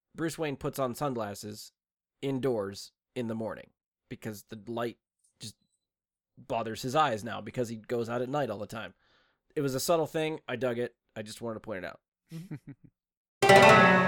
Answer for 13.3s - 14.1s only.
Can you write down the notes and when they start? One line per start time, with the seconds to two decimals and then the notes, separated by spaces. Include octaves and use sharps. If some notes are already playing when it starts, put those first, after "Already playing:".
13.42 G4
13.49 G3
13.56 B3
13.62 A3
13.69 F#3